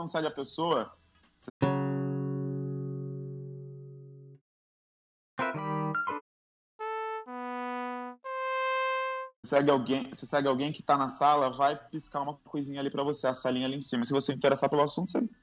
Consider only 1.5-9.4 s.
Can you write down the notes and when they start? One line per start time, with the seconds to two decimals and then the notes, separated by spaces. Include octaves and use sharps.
1.62 C#3 F#3
5.39 C4 F4 A#4 B4 E5
5.54 D#3 G3 G4 B5
5.95 F6
6.07 D4 A4 B4 B5 C6
6.80 A4
7.28 B3
8.26 C5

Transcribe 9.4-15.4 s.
segue alguém, você segue alguém que está na sala, vai piscar uma coisinha ali para você, a salinha ali em cima. Se você interessar pelo assunto, você,